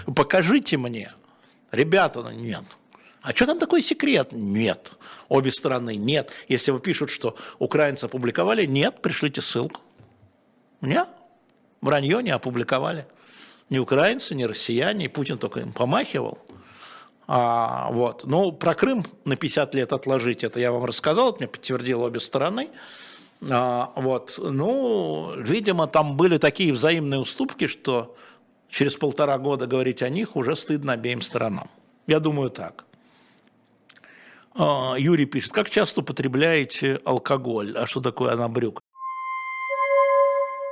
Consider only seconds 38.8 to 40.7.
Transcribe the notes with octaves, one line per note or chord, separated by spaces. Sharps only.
C6
C#5